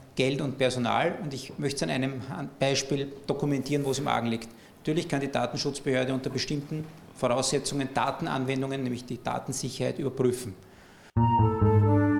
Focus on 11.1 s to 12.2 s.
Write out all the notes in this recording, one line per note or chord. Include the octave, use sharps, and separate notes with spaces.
A#2 A#5
A2 A4
G#2 A4
D4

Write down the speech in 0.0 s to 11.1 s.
Geld und Personal und ich möchte es an einem Beispiel dokumentieren, wo es im Argen liegt. Natürlich kann die Datenschutzbehörde unter bestimmten Voraussetzungen Datenanwendungen, nämlich die Datensicherheit, überprüfen.